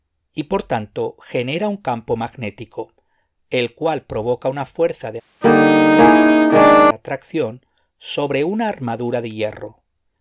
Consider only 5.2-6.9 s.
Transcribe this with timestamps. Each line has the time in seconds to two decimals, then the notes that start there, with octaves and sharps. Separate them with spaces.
5.44 D3 G3 A#3 D#4
5.98 A#3 C#4 E4 G#4
6.52 D#3 G#3 C#4 D4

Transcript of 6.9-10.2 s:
atracción sobre una armadura de hierro.